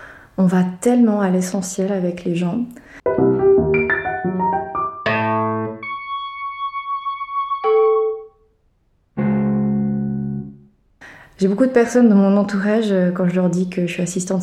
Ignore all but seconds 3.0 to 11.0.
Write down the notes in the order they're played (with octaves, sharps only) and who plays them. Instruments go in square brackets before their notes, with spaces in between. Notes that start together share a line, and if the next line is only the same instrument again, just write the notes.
[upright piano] B4
C2
G4
D#2
D7
A6
F#5
F#3
A#5
G5
D6
[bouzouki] A2
[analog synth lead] C#6
[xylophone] A4 G5
[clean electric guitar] C#2 C#3 G#3 F#4 C5